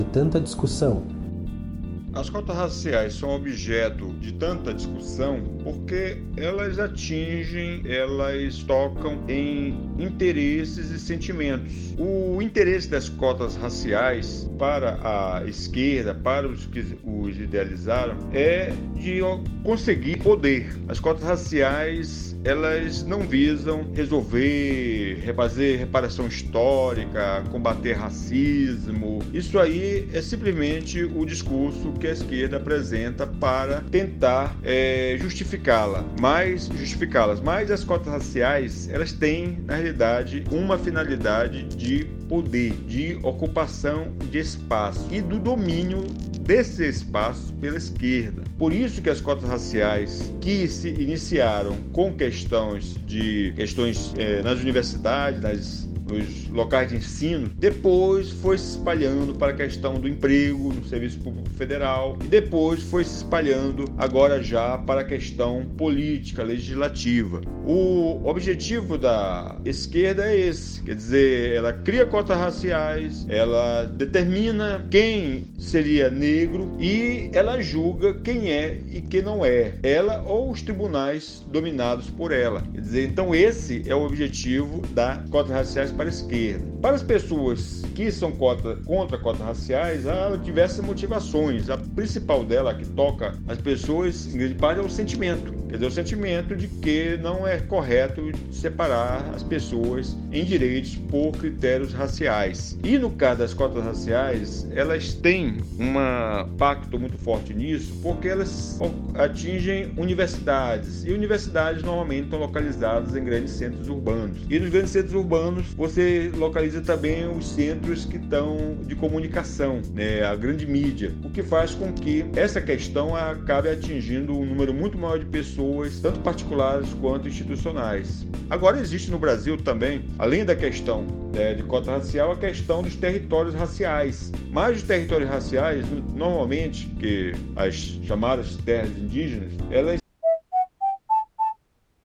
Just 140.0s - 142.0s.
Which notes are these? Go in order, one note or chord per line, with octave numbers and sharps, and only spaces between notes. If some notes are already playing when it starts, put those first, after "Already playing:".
E5
F#5
G5
A5
A5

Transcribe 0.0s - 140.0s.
tanta discussão? As cotas raciais são objeto de tanta discussão porque elas atingem, elas tocam em interesses e sentimentos. O interesse das cotas raciais para a esquerda, para os que os idealizaram, é de conseguir poder. As cotas raciais elas não visam resolver, fazer reparação histórica, combater racismo. Isso aí é simplesmente o discurso que a esquerda apresenta para tentar é, justificá-la, mas justificá-las. Mas as cotas raciais elas têm na realidade uma finalidade de poder, de ocupação de espaço e do domínio desse espaço pela esquerda. Por isso que as cotas raciais que se iniciaram com questões de questões é, nas universidades, nas nos locais de ensino, depois foi se espalhando para a questão do emprego no Serviço Público Federal e depois foi se espalhando agora já para a questão política, legislativa. O objetivo da esquerda é esse, quer dizer, ela cria cotas raciais, ela determina quem seria negro e ela julga quem é e quem não é, ela ou os tribunais dominados por ela. Quer dizer, então esse é o objetivo da cotas raciais para a esquerda. Para as pessoas que são cota, contra cotas raciais, há diversas motivações. A principal dela, que toca as pessoas, em grande parte, é o sentimento Quer dizer, o sentimento de que não é correto separar as pessoas em direitos por critérios raciais. E no caso das cotas raciais, elas têm um pacto muito forte nisso, porque elas atingem universidades. E universidades normalmente estão localizadas em grandes centros urbanos. E nos grandes centros urbanos, você localiza também os centros que estão de comunicação, né, a grande mídia, o que faz com que essa questão acabe atingindo um número muito maior de pessoas, tanto particulares quanto institucionais. Agora existe no Brasil também, além da questão é, de cota racial, a questão dos territórios raciais. Mas os territórios raciais, normalmente, que as chamadas terras indígenas, elas